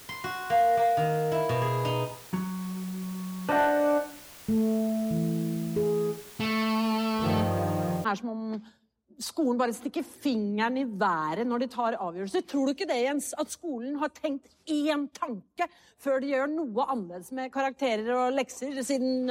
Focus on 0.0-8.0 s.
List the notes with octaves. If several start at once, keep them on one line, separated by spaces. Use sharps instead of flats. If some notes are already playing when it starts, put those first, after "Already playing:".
C6
F#4
A#3
A#3
D#3
E4
B2
G#4
D#4
F#3
D4 B4 C5 D#5 F#5
A3
E3
G#4
A3
G2 D#3 F3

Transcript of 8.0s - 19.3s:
her som om skolen bare stikker fingeren i været når de tar avgjørelser. Tror du ikke det, Jens, at skolen har tenkt én tanke før de gjør noe annerledes med karakterer og lekser, siden